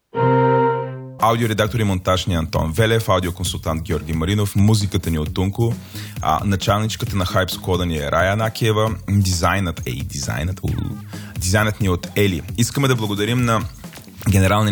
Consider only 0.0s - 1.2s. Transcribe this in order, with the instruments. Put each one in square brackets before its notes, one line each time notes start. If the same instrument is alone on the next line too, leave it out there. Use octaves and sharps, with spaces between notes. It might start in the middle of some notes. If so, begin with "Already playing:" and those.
[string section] C3 C4 [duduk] A#4